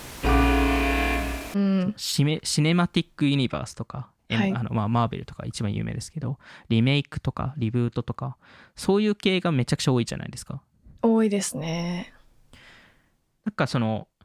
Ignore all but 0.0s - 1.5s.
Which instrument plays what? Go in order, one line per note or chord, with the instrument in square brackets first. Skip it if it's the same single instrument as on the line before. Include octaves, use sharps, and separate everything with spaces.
[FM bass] A#1 [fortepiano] C#3 [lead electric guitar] D#4 F4 [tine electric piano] A4 F#5 D6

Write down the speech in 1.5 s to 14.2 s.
シメシネマティックユニバースとか、えはいあのまあ、マーベルとか一番有名ですけど、リメイクとか、リブートとか、そういう系がめちゃくちゃ多いじゃないですか。多いですね。なんかその、